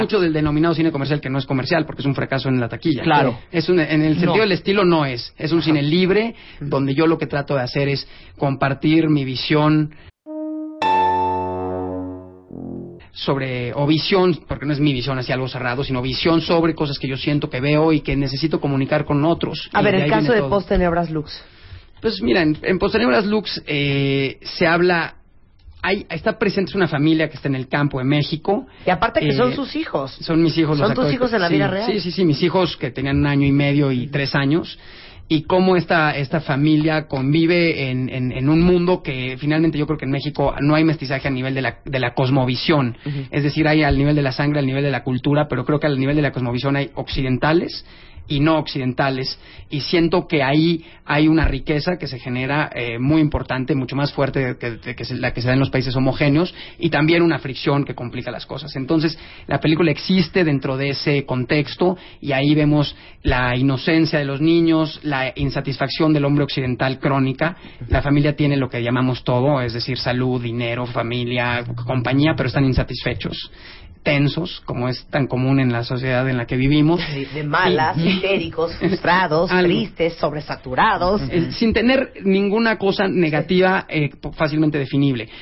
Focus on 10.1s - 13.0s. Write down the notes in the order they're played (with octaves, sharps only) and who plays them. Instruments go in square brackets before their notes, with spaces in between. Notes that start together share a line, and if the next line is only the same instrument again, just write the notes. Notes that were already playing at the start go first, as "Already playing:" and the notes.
[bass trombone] D#4
[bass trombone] F#2 [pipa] A5
[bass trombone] F1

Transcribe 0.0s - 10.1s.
mucho del denominado cine comercial que no es comercial porque es un fracaso en la taquilla. Claro. Es un- en el sentido No. del estilo no es. Es un cine libre donde yo lo que trato de hacer es compartir mi visión